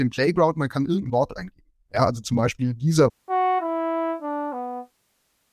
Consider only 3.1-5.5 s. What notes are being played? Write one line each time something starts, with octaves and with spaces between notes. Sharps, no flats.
F#4
E4
D4
B3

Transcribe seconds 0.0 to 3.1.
dem Playground, man kann irgendein Wort eingeben. Ja, also zum Beispiel dieser